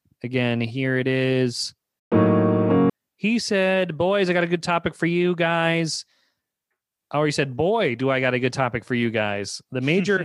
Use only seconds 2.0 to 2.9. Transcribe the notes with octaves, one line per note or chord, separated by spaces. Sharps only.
A2 F#3 A#3 D#4
C#3 F#3 A#3 C#4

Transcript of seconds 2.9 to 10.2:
He said, "Boys, I got a good topic for you guys." Or he said, "Boy, do I got a good topic for you guys." The major